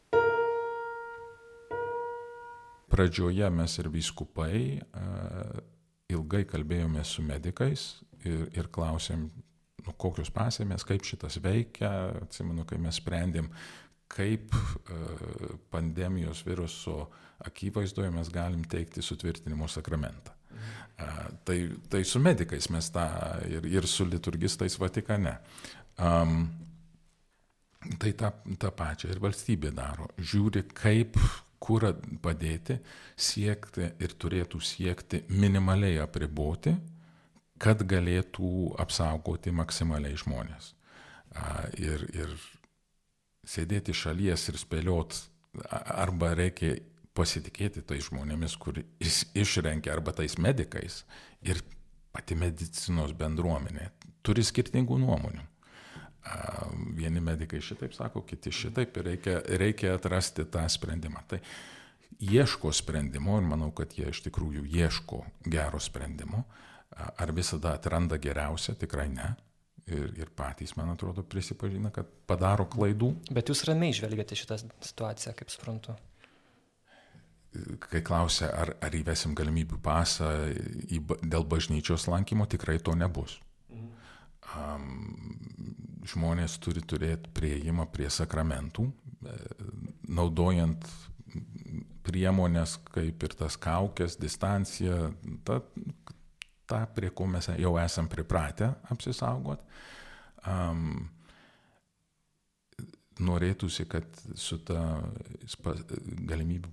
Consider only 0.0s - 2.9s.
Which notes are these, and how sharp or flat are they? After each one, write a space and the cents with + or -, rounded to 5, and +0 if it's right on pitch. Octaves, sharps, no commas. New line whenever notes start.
A#4 +0
A#4 +35